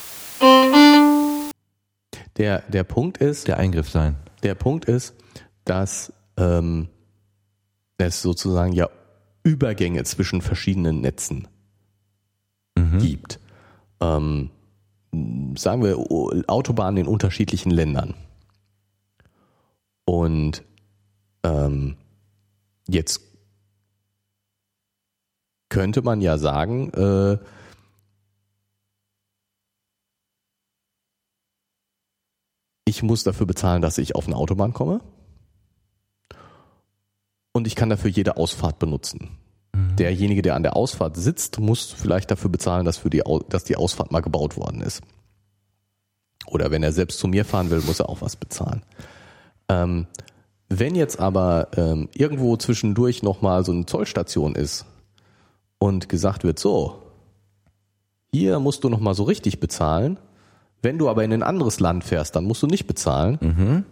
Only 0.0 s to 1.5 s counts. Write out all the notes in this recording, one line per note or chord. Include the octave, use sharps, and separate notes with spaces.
C4
D4